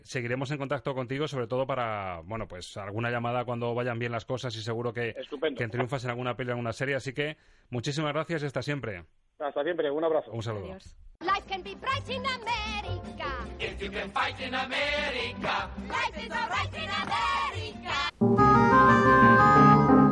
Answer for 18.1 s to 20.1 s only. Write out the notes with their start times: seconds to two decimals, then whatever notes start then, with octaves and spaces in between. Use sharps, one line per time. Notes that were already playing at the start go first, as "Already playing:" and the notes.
18.21 A#2 G3
18.37 C2 G#4
18.54 A#2 G3 A#4
18.71 C2 C5
18.88 A#2 G3 D5
19.05 C2 C5
19.22 A#2 G3
19.38 D2 G#4
19.55 D3 G#3 C4
19.72 D2
19.89 D3 G#3 C4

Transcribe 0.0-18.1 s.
Seguiremos en contacto contigo, sobre todo para, bueno, pues alguna llamada cuando vayan bien las cosas y seguro que, que triunfas en alguna peli, en alguna serie. Así que muchísimas gracias y hasta siempre. Hasta siempre, un abrazo. Un saludo. Life can be bright in America. If you can fight in America. Life is alright in America.